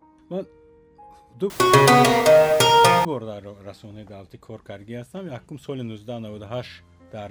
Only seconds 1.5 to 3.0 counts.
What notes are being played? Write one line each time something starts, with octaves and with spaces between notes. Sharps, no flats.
F#4
C#3
B3
A#3
D#3
A#4
F3